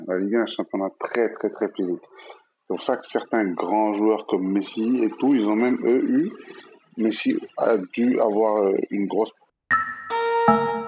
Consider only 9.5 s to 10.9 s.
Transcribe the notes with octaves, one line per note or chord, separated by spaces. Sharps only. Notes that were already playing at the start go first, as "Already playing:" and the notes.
E6 A6 A#6
A#4
A3 G#5 E6